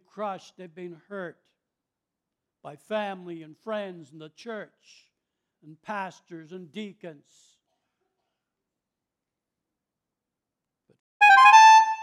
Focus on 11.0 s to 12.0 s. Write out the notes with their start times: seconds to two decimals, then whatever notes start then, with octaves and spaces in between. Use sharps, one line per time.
11.21 G#5
11.29 G5
11.37 C6
11.45 G#5
11.53 A5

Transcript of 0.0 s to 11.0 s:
crushed, they've been hurt by family and friends and the church and pastors and deacons. But